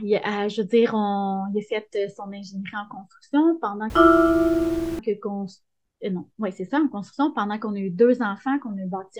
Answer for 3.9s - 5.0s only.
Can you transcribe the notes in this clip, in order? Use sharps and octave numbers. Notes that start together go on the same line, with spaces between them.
E4 F4 E5 D6